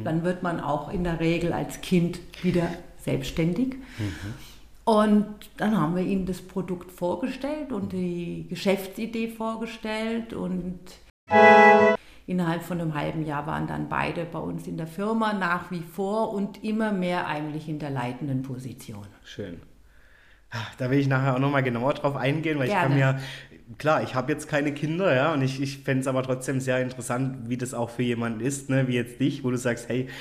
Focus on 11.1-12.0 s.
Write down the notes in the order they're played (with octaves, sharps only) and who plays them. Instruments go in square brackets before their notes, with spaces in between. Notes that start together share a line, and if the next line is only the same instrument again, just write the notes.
[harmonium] G#3 A3 [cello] B4 E5 [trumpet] G#5